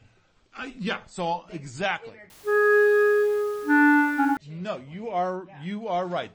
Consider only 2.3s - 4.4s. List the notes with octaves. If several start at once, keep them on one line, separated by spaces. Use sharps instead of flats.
G#4
D4
C#4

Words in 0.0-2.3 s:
Uh, yeah, so exactly.